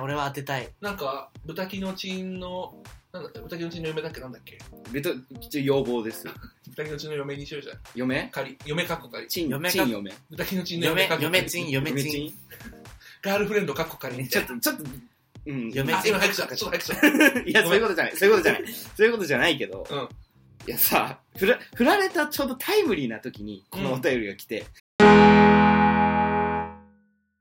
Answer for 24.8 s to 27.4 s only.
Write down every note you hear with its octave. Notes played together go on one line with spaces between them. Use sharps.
E2 G#3